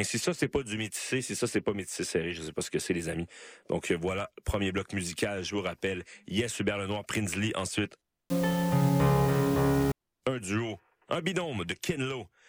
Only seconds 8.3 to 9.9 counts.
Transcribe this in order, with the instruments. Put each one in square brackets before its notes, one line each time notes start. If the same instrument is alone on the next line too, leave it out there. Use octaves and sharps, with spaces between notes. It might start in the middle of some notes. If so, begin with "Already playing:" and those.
Already playing: [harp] F3 C#4
A4
C#3
C#2
C#2
C#2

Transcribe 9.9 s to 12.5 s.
un duo un bidôme de Ken Lo